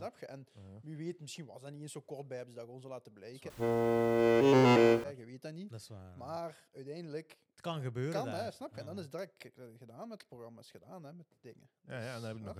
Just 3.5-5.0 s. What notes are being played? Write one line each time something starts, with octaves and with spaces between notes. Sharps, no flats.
A#2
C#3
C3
B2
A#2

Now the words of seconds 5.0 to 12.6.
hè. Je weet dat niet. Dat is waar. Maar uiteindelijk het kan gebeuren. kan, daar. hè, snap je? En Ja. dan is het direct gedaan met het programma, is gedaan hè, met dingen. Ja, ja, en dan heb nog je?